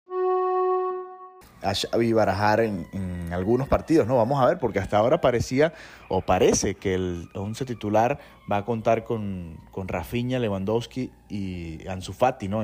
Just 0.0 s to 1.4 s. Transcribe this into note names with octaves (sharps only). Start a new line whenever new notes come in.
F#4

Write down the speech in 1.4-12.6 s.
a Xavi barajar en, algunos partidos, ¿no? Vamos a ver, porque hasta ahora parecía o parece que el 11 titular va a contar con, con Rafinha, Lewandowski y Ansu Fati, ¿no?